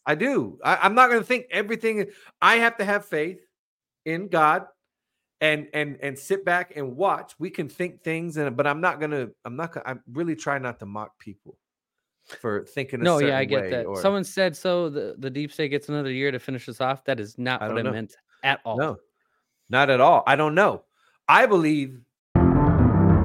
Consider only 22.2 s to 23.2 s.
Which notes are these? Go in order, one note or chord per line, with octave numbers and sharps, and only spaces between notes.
F2 C3 F3
F#1 D3
D#1 E2
B1 A2 D#3 B3
G2 E3
F#1 D#2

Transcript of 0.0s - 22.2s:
I do. I, I'm not going to think everything. I have to have faith in God, and and and sit back and watch. We can think things, and but I'm not gonna. I'm not. gonna I'm really trying not to mock people for thinking. A No, yeah, I get that. or- Someone said so. The the deep state gets another year to finish us off. That is not I what I know. meant at all. No, not at all. I don't know. I believe,